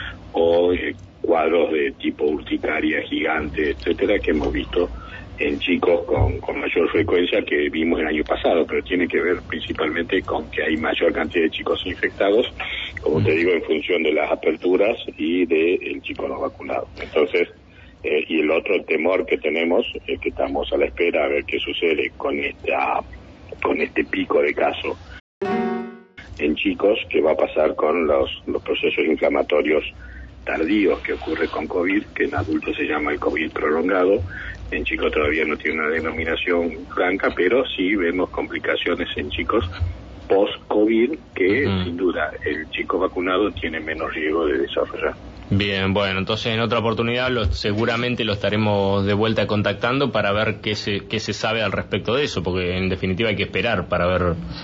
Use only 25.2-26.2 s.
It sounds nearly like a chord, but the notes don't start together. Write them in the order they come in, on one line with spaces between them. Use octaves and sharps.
G3 F#4 F#3 A#3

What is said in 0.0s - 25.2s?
o eh, cuadros de tipo urticaria gigante, etcétera, que hemos visto en chicos con, con mayor frecuencia que vimos el año pasado, pero tiene que ver principalmente con que hay mayor cantidad de chicos infectados, como te digo, en función de las aperturas y del chico no vacunado. Entonces, eh, y el otro temor que tenemos es que estamos a la espera a ver qué sucede con esta con este pico de casos